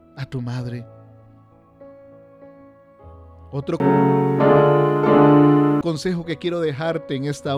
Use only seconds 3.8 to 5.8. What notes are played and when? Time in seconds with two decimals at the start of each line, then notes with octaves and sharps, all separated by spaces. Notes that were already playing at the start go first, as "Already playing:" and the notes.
Already playing: C#3 F#3 A3 C#4
4.39 D3 G#3 D4 F4 A4
5.03 D3 G#3 D4 F4 A4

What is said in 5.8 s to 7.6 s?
consejo que quiero dejarte en esta